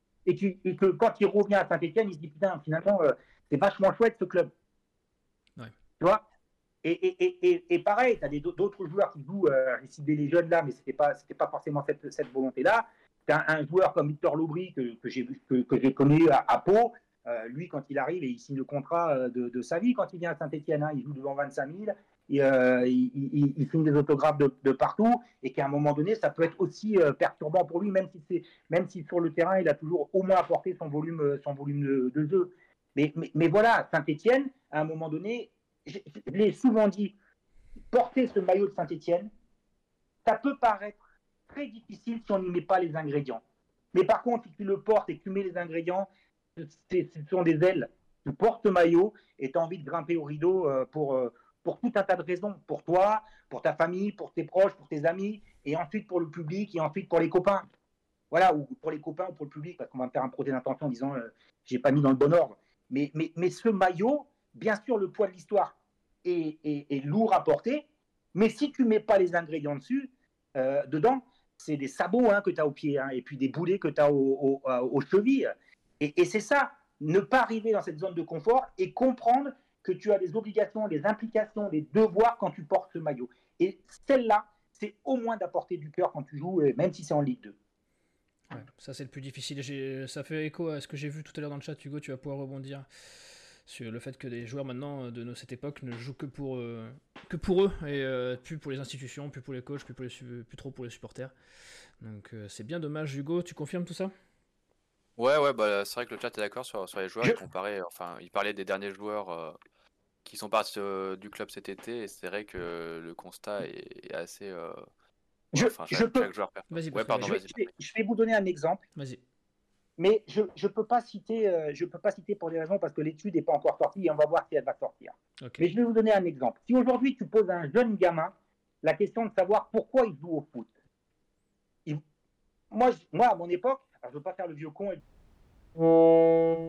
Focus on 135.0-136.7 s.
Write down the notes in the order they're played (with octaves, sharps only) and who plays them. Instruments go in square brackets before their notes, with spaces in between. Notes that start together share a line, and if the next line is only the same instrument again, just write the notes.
[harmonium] E3